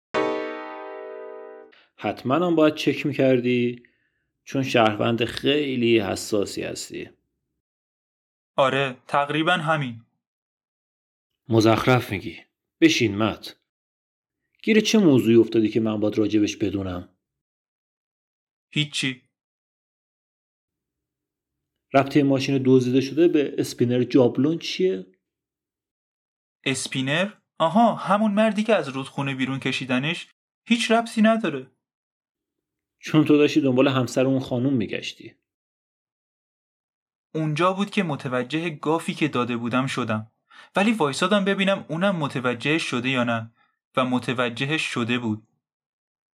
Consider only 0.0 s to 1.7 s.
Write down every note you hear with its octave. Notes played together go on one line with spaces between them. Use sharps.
B3 D#4 G4 A4 B4 C#5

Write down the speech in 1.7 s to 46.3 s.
حتما هم باید چک می‌کردی چون شهروند خیلی حساسی هستی. آره تقریبا همین. مزخرف میگی. بشین مت. گیر چه موضوعی افتادی که من باید راجبش بدونم؟ هیچی. ربطه ماشین دزدیده شده به اسپینر جابلون چیه؟ اسپینر؟ آها همون مردی که از رودخونه بیرون کشیدنش هیچ ربطی نداره. چون تو داشتی دنبال همسر اون خانوم میگشتی. اونجا بود که متوجه گافی که داده بودم شدم. ولی وایسادم ببینم اونم متوجه شده یا نه و متوجه شده بود.